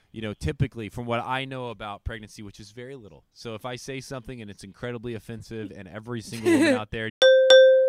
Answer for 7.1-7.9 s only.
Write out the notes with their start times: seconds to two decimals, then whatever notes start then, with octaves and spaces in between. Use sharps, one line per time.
7.22 C5
7.50 C5